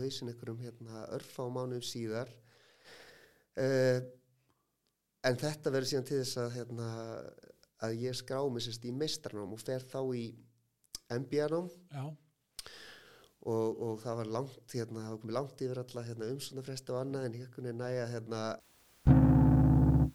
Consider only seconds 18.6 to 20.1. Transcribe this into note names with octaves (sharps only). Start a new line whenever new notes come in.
C#2 B2 D#3 C4